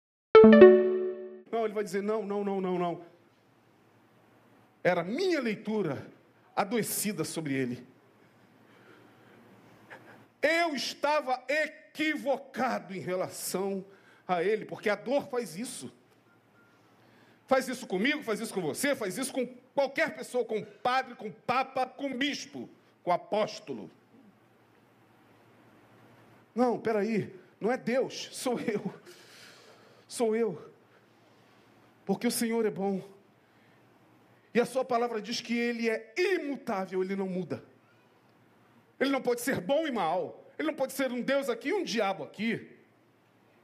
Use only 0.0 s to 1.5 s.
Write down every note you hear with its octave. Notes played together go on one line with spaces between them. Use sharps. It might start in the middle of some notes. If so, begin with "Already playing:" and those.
A4
A3
D5
F#4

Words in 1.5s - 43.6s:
Não, ele vai dizer: Não, não, não, não, não era minha leitura adoecida sobre ele. Eu estava equivocado em relação a ele, porque a dor faz isso. Faz isso comigo, faz isso com você, faz isso com qualquer pessoa, com padre, com papa, com bispo, com apóstolo. Não, peraí, não é Deus, sou eu. Sou eu. Porque o Senhor é bom. E a sua palavra diz que ele é imutável, ele não muda. Ele não pode ser bom e mal. Ele não pode ser um Deus aqui e um diabo aqui.